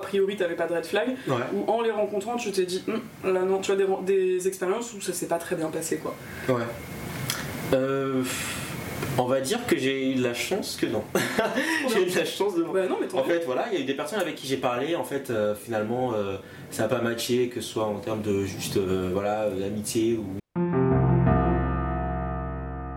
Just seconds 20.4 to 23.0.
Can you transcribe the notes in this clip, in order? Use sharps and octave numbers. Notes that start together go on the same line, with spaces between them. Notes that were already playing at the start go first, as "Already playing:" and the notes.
F3
C3
C2
F3
C2
F3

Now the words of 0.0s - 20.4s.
a priori t'avais pas de red flag, ou en les rencontrant tu t'es dit, hum, là non, tu as des, des expériences où ça s'est pas très bien passé quoi? Ouais. On va dire que j'ai eu de la chance que non. j'ai eu de la chance de. Bah non, mais en fait, voilà, il y a eu des personnes avec qui j'ai parlé. En fait, euh, finalement, euh, ça n'a pas matché, que ce soit en termes de juste, euh, voilà, d'amitié ou